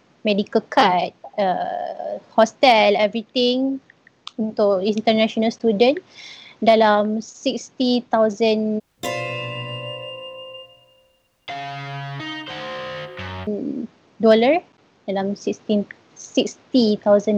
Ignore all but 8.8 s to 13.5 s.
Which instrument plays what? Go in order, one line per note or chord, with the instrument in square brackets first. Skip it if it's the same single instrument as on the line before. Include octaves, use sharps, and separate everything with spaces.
[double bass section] A#1 B2 [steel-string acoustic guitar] F4 B4 C5 [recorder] D5 [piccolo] F7
[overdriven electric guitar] C#3 F5
D#4
F#4 C5
F#2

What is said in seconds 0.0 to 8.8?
medical card uh, hostel everything untuk international student dalam 60,000